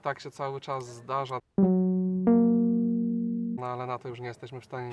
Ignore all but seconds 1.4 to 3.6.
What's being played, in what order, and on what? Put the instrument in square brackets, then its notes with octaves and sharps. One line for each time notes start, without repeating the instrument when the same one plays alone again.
[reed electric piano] G3
F#3
A#3